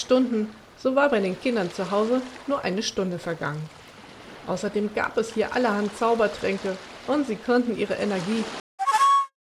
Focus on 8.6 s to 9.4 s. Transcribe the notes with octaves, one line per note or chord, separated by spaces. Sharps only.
G5
C#6
A5
C#6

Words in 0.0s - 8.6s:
Stunden, so war bei den Kindern zu Hause nur eine Stunde vergangen. Außerdem gab es hier allerhand Zaubertränke und sie konnten ihre Energie